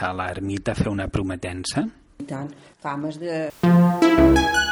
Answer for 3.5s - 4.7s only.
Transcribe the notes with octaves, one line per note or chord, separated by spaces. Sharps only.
F3
E4
C#2
G#5
F#6